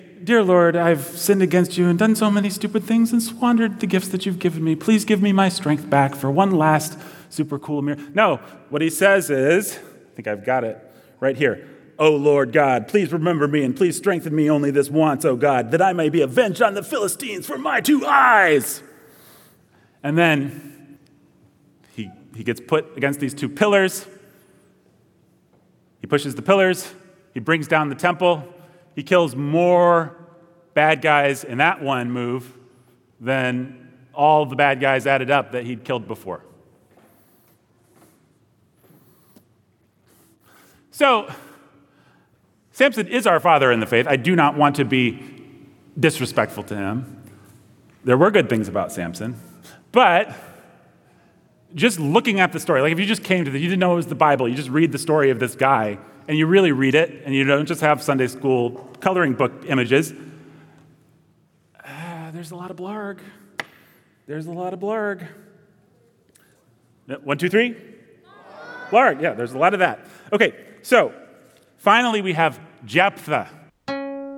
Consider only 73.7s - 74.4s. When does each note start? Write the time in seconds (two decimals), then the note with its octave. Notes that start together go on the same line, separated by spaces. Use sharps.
73.88 C#4